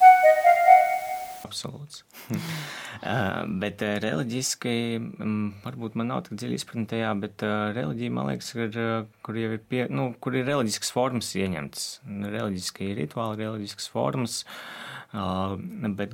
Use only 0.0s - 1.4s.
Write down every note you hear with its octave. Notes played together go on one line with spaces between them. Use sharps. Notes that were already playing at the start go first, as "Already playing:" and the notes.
F#5
D#5
F5
F#5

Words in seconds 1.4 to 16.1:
absolūts. bet reliģiski, varbūt man nav tik dziļi izpratni tajā, bet reliģija, man liekas, ir, kur jau ir, pie, nu, kur ir reliģisks formas ieņemts. Reliģiski rituāli, reliģisks formas, bet